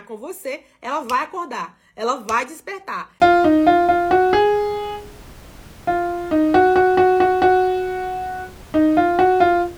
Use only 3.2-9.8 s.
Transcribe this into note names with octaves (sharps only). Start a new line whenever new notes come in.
F4
D#4
F4
F4
F#4
G#4
F4
D#4
F#4
F#4
F#4
F#4
F#4
D#4
F4
F#4
F4